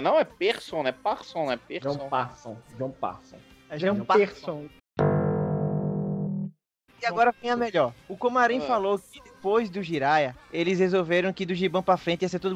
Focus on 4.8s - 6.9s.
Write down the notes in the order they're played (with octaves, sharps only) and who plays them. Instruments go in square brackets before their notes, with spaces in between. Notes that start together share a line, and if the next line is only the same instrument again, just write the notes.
[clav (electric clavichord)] G1 [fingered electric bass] D#3 G3